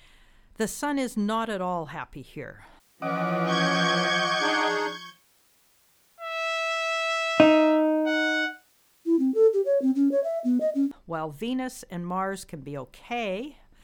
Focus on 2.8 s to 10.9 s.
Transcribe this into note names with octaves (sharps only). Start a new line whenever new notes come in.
E3 F3 C#4 D#5 F#5 D6
C#6 G6 G#6
D4 D#4 G#4
E5
D#4
F#5
E4
C4
A4
G4
C#5
C4
C#4
C#5
E5
B3
D#5
C#4